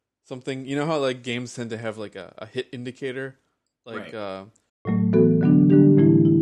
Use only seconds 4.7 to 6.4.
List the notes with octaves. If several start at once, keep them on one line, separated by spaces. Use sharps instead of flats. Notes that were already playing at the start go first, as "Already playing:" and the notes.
A2 F#3 A3
E3 B3 F#4 A4
D3 F#3 B3 D4
D3 G3 D4 G4
A2 E3 A3 E4
E4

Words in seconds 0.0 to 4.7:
something. You know how like games tend to have like a, a hit indicator, like Right. uh,